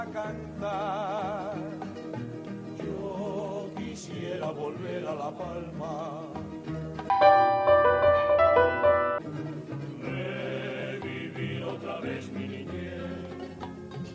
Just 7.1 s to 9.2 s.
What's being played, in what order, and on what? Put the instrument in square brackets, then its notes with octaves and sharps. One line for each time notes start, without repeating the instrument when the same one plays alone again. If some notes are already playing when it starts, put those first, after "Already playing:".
Already playing: [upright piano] G5 B5
D5 G5
D5
B4
D5
D5
E5
D5
B4
D5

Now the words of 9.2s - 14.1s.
revivir otra vez mi niñez,